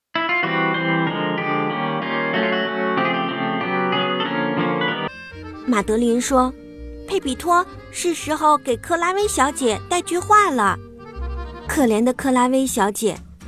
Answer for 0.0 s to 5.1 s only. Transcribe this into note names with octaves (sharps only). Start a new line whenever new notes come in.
E4
F4
E3 G3 C4 F#4
E3 G3 C4 C5
D3 F3 G#3 A#4
D3 F3 G#3 G4
D#3 G3 A#3 C#4
D#3 G3 A#3 C#4 F4
F#3 A3 C#4 F#4
F4
F#4
F#3 A3 C#4
C#3 F3 A3 C4 G4
G#4
G4
C#3 F3 A3 C4
C#3 F#3 B3 G4
C#3 F#3 B3 G#4
A4
D3 F3 A#3 C#4 A#4
D3 F3 A#3 C#4
B4
D#3 G3 B3 A#4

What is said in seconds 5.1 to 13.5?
马德琳说：“佩比托，是时候给克拉薇小姐带句话了。”可怜的克拉薇小姐，